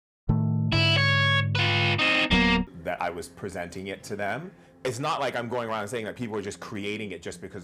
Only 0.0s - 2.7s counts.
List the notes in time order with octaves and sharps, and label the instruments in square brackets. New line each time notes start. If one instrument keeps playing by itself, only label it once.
[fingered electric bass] A2 D#3 A3
[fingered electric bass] G#2 D3 [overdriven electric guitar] E4
[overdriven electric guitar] C#5
F4 B4
C4 D#4
[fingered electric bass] D1 F#3 B3 [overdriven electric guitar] A#3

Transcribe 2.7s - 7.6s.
that I was presenting it to them. It's not like I'm going around saying that people are just creating it just because